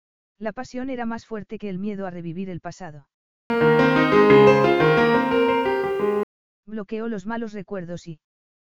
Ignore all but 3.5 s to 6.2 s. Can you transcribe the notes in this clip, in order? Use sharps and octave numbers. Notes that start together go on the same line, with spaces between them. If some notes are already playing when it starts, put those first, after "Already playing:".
Already playing: A#3
D#3
C4
D#4
G#3
C#3
C5
F4
D#3
A#3
C4
A#4
C5
G4
G4
G#3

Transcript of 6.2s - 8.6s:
Bloqueó los malos recuerdos y